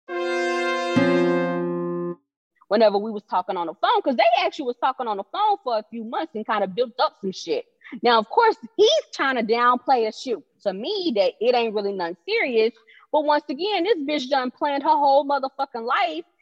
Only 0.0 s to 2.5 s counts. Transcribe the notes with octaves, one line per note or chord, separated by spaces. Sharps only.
B3 F4 C5
F3 C4 C#4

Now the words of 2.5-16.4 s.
whenever we was talking on the phone because they actually was talking on the phone for a few months and kind of built up some shit. Now, of course, he's trying to downplay a shit to me that it ain't really nothing serious. But once again, this bitch done planned her whole motherfucking life